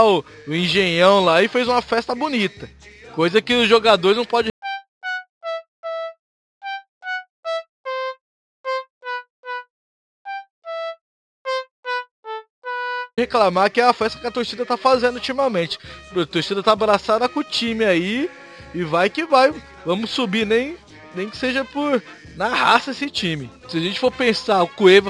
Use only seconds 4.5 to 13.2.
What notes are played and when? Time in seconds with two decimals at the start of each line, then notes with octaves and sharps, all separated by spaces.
4.64 G5
5.04 F#5
5.44 E5
5.84 E5
6.64 G5
7.04 F#5
7.45 E5
7.86 C5
8.66 C5
9.05 B4
9.46 B4
10.26 G5
10.66 E5
11.46 C5
11.86 B4
12.25 A4
12.66 B4